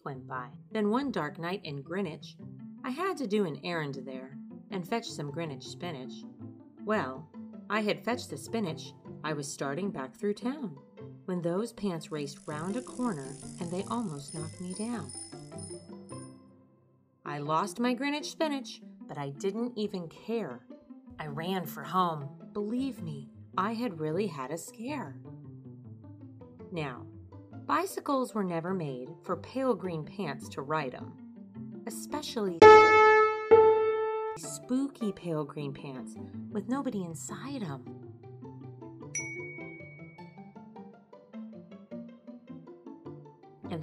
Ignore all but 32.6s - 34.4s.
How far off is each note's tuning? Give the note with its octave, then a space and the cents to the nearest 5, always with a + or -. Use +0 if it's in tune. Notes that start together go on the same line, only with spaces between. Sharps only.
A4 -35
A4 -10